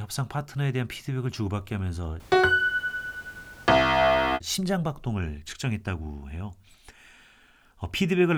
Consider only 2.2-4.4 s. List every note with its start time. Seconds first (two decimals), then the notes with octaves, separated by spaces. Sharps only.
2.32 F#4
2.44 F#6
3.68 C2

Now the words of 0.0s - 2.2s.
협상 파트너에 대한 피드백을 주고받게 하면서